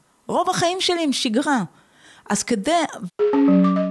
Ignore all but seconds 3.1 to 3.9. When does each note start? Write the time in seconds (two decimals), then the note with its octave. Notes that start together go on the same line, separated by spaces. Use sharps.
3.19 G#4
3.33 C#4
3.48 F#3
3.64 D6
3.76 D#5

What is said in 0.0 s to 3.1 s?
רוב החיים שלי הם שגרה. אז כדי,